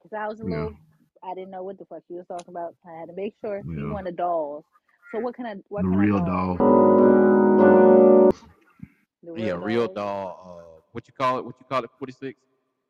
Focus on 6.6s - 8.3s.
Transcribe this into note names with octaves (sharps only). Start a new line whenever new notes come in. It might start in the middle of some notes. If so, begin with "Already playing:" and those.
Already playing: G#2 D#3 F#3 B3 D4
B2 G#3 D#4
G#2 F#3 A#3 D4